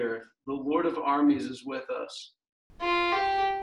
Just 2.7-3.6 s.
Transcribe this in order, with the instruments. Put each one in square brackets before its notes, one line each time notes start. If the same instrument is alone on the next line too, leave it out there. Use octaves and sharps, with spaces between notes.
[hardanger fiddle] F4
G4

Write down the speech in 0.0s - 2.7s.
earth. The Lord of armies is with us.